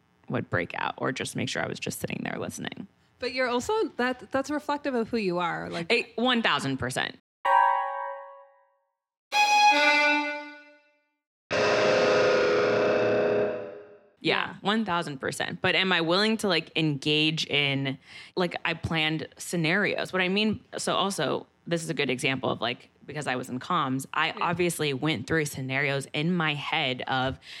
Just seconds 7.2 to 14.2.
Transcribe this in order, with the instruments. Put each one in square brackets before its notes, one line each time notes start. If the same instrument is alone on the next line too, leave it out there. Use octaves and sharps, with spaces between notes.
[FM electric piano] C#5 G5 G#5 A#5 B5 C#6
[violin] G#5
D4
[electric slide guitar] G#4 B4 C5 D5 D#5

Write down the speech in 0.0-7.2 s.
would break out or just make sure I was just sitting there listening. But you're also that that's reflective of who you are. Like A- One thousand percent.